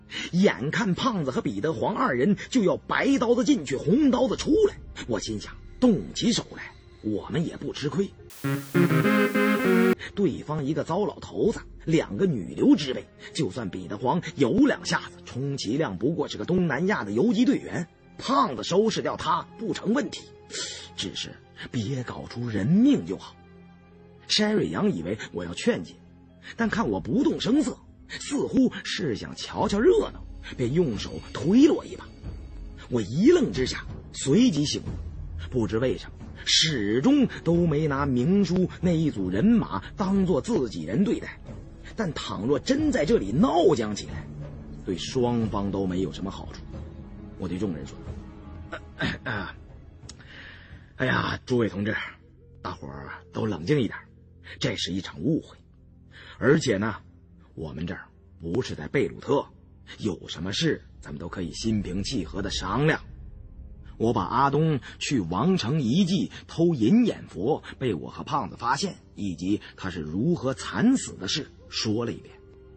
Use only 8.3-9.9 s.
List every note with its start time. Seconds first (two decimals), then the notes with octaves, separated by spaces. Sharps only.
8.44 C#3
8.75 C#3 F3
8.90 C3 D#3
9.04 G#3 C4
9.35 G#3 C4
9.59 C4
9.65 F#3 A#3